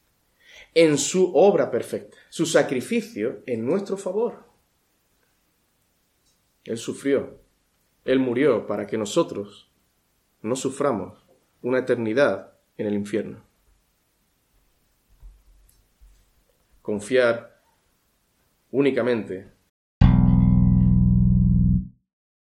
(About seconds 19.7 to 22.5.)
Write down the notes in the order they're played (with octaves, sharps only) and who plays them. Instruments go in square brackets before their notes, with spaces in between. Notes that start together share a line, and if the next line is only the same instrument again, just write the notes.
[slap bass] E1 B1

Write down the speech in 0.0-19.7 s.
en su obra perfecta, su sacrificio en nuestro favor. Él sufrió, Él murió para que nosotros no suframos una eternidad en el infierno. confiar únicamente